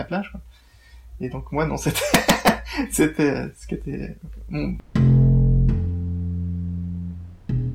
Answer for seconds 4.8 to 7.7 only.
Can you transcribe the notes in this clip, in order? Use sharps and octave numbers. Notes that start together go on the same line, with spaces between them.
F1
F2
E1